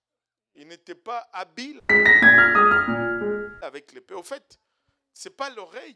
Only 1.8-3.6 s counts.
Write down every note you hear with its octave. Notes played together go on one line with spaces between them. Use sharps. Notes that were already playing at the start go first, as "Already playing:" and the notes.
G#3 B6
A#6
A#2 G#6
F6
G#3 D#6
F6
A#2
G#3